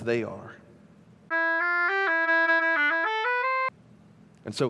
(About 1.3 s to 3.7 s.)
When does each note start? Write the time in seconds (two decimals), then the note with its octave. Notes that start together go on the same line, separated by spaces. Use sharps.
1.31 E4
1.60 F4
1.89 G4
2.08 E4
2.27 E4
2.47 E4
2.61 E4
2.77 D4
2.90 E4
3.05 A4
3.25 B4
3.43 C5